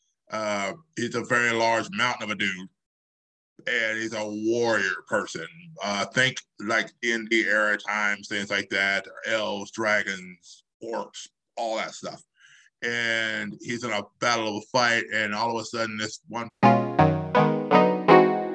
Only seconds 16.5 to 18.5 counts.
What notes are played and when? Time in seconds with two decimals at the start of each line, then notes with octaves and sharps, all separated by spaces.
16.63 B2 G#3 C#4 F4
16.99 F#2 D#3 F#3
17.35 D#3 G#3 B3
17.71 D3 F#3 B3 D#4
18.08 E3 G#3 C4 D#4 F#4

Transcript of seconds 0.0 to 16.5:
Uh, he's a very large mountain of a dude, and he's a warrior person. Uh, think like in the era times, things like that, elves, dragons, orcs, all that stuff and he's in a battle of a fight, and all of a sudden, this one